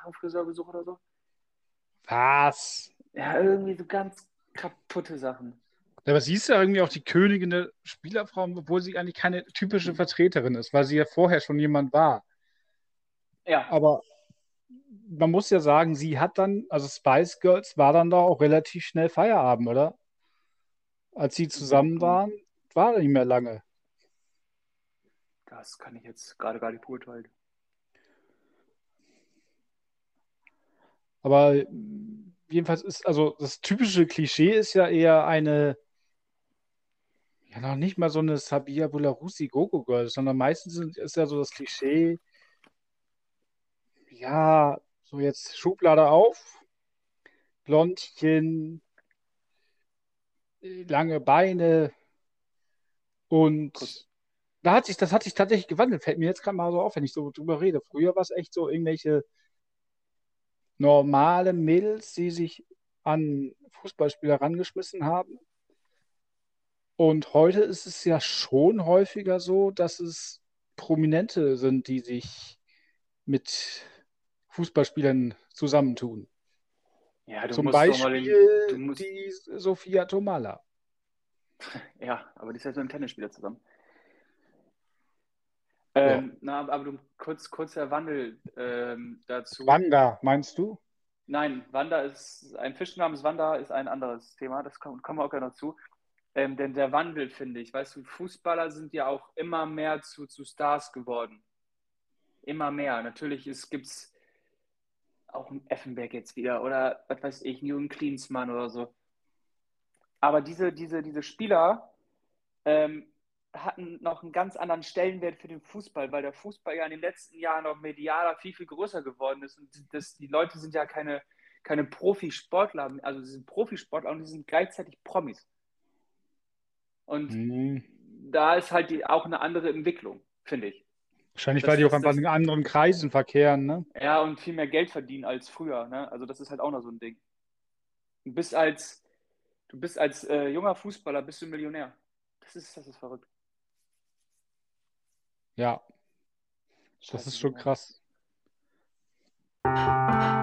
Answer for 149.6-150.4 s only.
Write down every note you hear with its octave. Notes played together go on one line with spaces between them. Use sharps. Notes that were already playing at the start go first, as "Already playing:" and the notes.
C3
C3
A3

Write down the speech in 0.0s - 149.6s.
einem Friseurbesuch oder so? Was? Ja, irgendwie so ganz kaputte Sachen. Aber sie ist ja irgendwie auch die Königin der Spielerfrau, obwohl sie eigentlich keine typische Vertreterin ist, weil sie ja vorher schon jemand war. Ja, Aber man muss ja sagen, sie hat dann, also Spice Girls war dann doch auch relativ schnell Feierabend, oder? Als sie zusammen waren, war nicht mehr lange. Das kann ich jetzt gerade gar nicht beurteilen. Aber äh, jedenfalls ist, also das typische Klischee ist ja eher eine, ja noch nicht mal so eine Sabia Bularussi Gogo Girl, sondern meistens ist ja so das Klischee, ja, so jetzt Schublade auf, Blondchen, äh, lange Beine und. Da hat sich, das hat sich tatsächlich gewandelt, fällt mir jetzt gerade mal so auf, wenn ich so drüber rede. Früher war es echt so irgendwelche normale Mädels, die sich an Fußballspieler rangeschmissen haben. Und heute ist es ja schon häufiger so, dass es Prominente sind, die sich mit Fußballspielern zusammentun. Ja, du Zum musst doch mal den, Beispiel du musst, die Sophia Tomala. ja, aber die ist jetzt mit dem Tennisspieler zusammen. Ähm, na, aber du, kurz, kurzer Wandel ähm, dazu. Wanda, meinst du? Nein, Wanda ist, ein Fisch namens Wanda ist ein anderes Thema, das kommen, kommen wir auch gleich noch zu. Ähm, denn der Wandel, finde ich, weißt du, Fußballer sind ja auch immer mehr zu, zu Stars geworden. Immer mehr. Natürlich gibt es auch einen Effenberg jetzt wieder oder was weiß ich, Jürgen Klinsmann oder so. Aber diese, diese, diese Spieler ähm, hatten noch einen ganz anderen Stellenwert für den Fußball, weil der Fußball ja in den letzten Jahren noch medialer viel, viel größer geworden ist. Und das, die Leute sind ja keine, keine Profisportler, also sie sind Profisportler und die sind gleichzeitig Promis. Und Hm. da ist halt die, auch eine andere Entwicklung, finde ich. Wahrscheinlich, Das- weil die auch einfach in anderen Kreisen verkehren, ne? Ja, und viel mehr Geld verdienen als früher. Ne? Also das ist halt auch noch so ein Ding. Du bist als, du bist als äh, junger Fußballer bist du Millionär. Das ist, das ist verrückt. Ja, das ist schon krass.